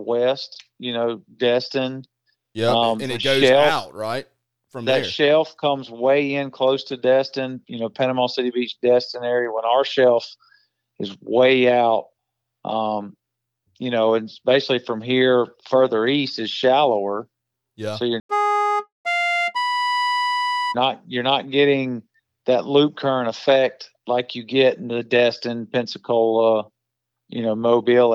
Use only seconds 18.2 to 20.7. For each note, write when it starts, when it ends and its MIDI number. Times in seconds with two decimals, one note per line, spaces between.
18.31 18.79 68
19.06 19.47 77
19.55 20.71 83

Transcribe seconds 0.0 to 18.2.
west. You know, Destin. Yeah, Um, and it goes shelf- out right from that there. shelf comes way in close to Destin. You know, Panama City Beach, Destin area. When our shelf is way out, um, you know, and basically from here further east is shallower. yeah, So you're